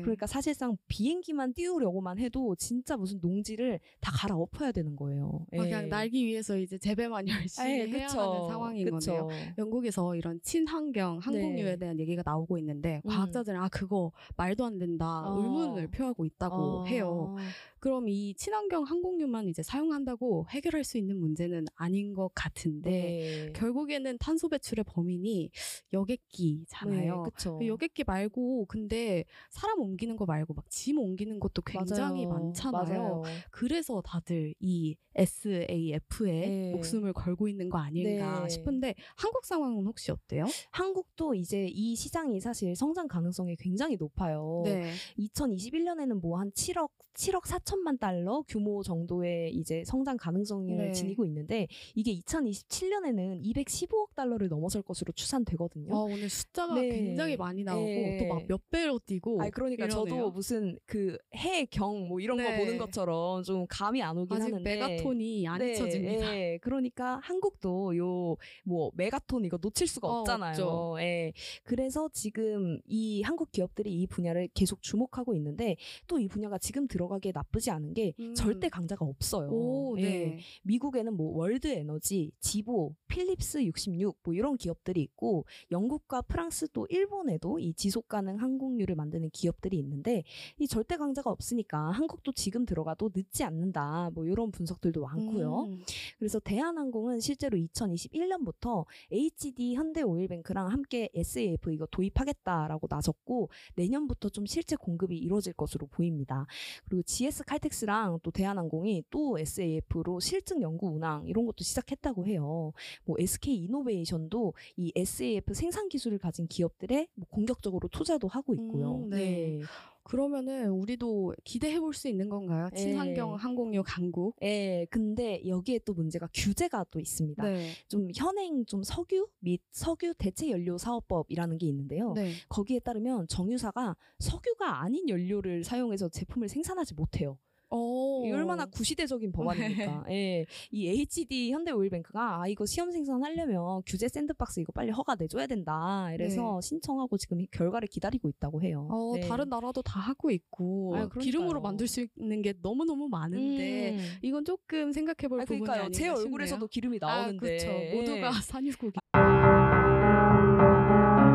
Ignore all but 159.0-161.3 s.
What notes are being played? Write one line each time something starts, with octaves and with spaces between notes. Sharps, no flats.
C2
C2
C2
G#3
C2
C2
G#3
C#3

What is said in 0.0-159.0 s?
그러니까 사실상 비행기만 띄우려고만 해도 진짜 무슨 농지를 다 갈아엎어야 되는 거예요. 아, 그냥 날기 위해서 이제 재배만 열심히 예, 해야 그쵸. 하는 상황인 그쵸. 거네요. 영국에서 이런 친환경 항공유 에 네. 대한 얘기가 나오고 있는데 음. 과학자들은 아 그거 말도 안 된다 어. 의문을 표하고 있다고 어. 해요. 그럼 이 친환경 항공유만 이제 사용한다고 해결할 수 있는 문제는 아닌 것 같은데 네. 결국에는 탄소 배출의 범인이 여객기잖아요. 네. 그 여객기 말고 근데 사람 옮기는 거 말고 막 짐 옮기는 것도 굉장히 맞아요. 많잖아요. 맞아요. 그래서 다들 이 SAF에 네. 목숨을 걸고 있는 거 아닌가 네. 싶은데 한국 상황은 혹시 어때요? 한국도 이제 이 시장이 사실 성장 가능성이 굉장히 높아요. 네. 2021년에는 뭐 한 7억 7억 4천만 달러 규모 정도의 이제 성장 가능성을 네. 지니고 있는데 이게 2027년에는 215억 달러를 넘어설 것으로 추산되거든요. 아, 오늘 숫자가 네. 굉장히 많이 나오고 네. 또막 몇 배로 뛰고. 아 그러니까 이러네요. 저도 무슨 그 해 경 뭐 이런 거 네. 보는 것처럼 좀 감이 안 오긴 아직 하는데 메가톤이 안 네, 잊혀집니다. 예. 그러니까 한국도 요 뭐 메가톤 이거 놓칠 수가 어, 없잖아요. 없죠. 예. 그래서 지금 이 한국 기업들이 이 분야를 계속 주목하고 있는데 또 이 분야가 지금 들어가기에 나쁘지 않은 게 음. 절대 강자가 없어요. 오, 예. 네. 미국에는 뭐 월드 에너지, 지보, 필립스 66 뭐 이런 기업들이 있고 영국과 프랑스 또 일본에도 이 지속 가능 항공유를 만드는 기업들이 있는데 이 절대 강자가 없으니까 한국도 지금 들어가도 늦지 않는다. 뭐 이런 분석들도 많고요. 음. 그래서 대한항공은 실제로 2021년부터 HD 현대오일뱅크랑 함께 SAF 이거 도입하겠다라고 나섰고 내년부터 좀 실제 공급이 이루어질 것으로 보입니다. 그리고 GS 칼텍스랑 또 대한항공이 또 SAF로 실증 연구 운항 이런 것도 시작했다고 해요. 뭐 SK 이노베이션도 이 SAF 생산 기술을 가진 기업들에 뭐 공격적으로 투자도 하고 있고요. 음, 네. 그러면은 우리도 기대해 볼 수 있는 건가요? 네. 친환경 항공유 강국. 예, 근데 여기에 또 문제가 규제가 또 있습니다. 네. 좀 현행 좀 석유 및 석유 대체 연료 사업법이라는 게 있는데요. 네. 거기에 따르면 정유사가 석유가 아닌 연료를 사용해서 제품을 생산하지 못해요. 오. 이 얼마나 구시대적인 법안입니까? 예. 이 HD 현대오일뱅크가 아 이거 시험 생산하려면 규제 샌드박스 이거 빨리 허가 내줘야 된다. 이래서 신청하고 지금 결과를 기다리고 있다고 해요. 어, 네. 다른 나라도 다 하고 있고 아유. 기름으로 만들 수 있는 게 너무 너무 많은데 음. 이건 조금 생각해 볼 아, 부분이 그러니까요. 아닌가 제. 얼굴에서도 기름이 나오는데. 아, 그렇죠. 예. 모두가 산유국이죠.